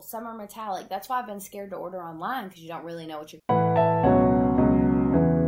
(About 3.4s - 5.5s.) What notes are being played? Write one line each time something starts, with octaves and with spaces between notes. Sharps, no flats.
A2 E3 F#5 B5
E5 A5
C#2 B2 F#3 C#5 F#5
C#2 B2 F#3
E2 C#3 E3